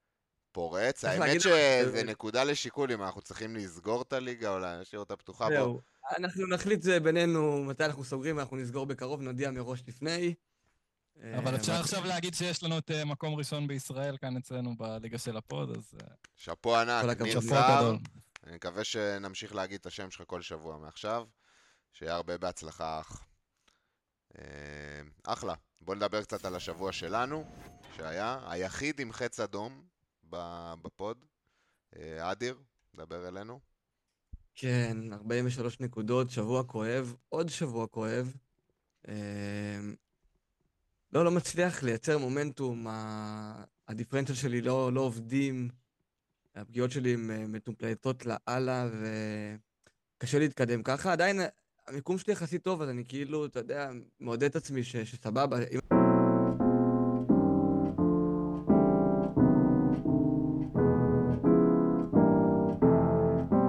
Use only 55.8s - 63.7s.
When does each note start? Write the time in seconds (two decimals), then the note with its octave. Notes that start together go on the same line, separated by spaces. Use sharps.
55.91 B2 F#3 A3 C4 E4
56.60 B2 G#3 C4 F4
57.29 F#2 D#3 G3 C4
57.98 D2 D3 F3
58.67 D2 C#3 E3 G3 C4
59.37 C#2 C3 D#3 F#3 B3
60.05 D2 C3 D#3
60.74 F1 E2 B2 G#3 B3
61.43 C#3 F3 G#3 B3 E4
62.12 A1 G2 E3 G3 A#3
62.82 F2 C3 E3 A3
63.50 B2 G3 C4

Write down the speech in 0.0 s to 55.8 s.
פורץ, האמת שזה נקודה לשיקול אם אנחנו צריכים לסגור את הליגה או להשאיר אותה פתוחה. זהו, אנחנו נחליט זה בינינו מתי אנחנו סוגרים, אנחנו נסגור בקרוב, נודיע מראש לפני. אבל אה, אפשר עכשיו להגיד שיש לנו את אה, מקום ראשון בישראל כאן אצלנו בליגה של ה pod, אז אה, שאפו ענק. ניר סער. אני מקווה שנמשיך להגיד את השם שלך כל שבוע מעכשיו. שיהיה הרבה בהצלחה, אח. אחלה. בוא נדבר קצת על השבוע שלנו, שהיה היחיד עם חץ אדום בפוד. אה, אדיר, דבר אלינו. כן, 43 נקודות, שבוע כואב, עוד שבוע כואב. אה, לא, לא מצליח לייצר מומנטום, הדיפרנציאל שלי לא, לא עובדים, הפגיעות שלי אה, מטומפלטות לאללה, וקשה להתקדם ככה. עדיין המיקום שלי יחסית טוב, אז אני כאילו, אתה יודע, מעודד את עצמי ש, שסבבה, אם